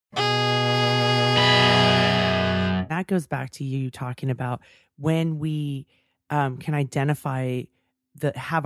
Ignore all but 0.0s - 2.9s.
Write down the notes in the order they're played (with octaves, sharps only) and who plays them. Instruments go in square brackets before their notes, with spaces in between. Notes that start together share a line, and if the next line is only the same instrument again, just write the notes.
[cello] B2 [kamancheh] G#4
[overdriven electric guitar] F#2 B5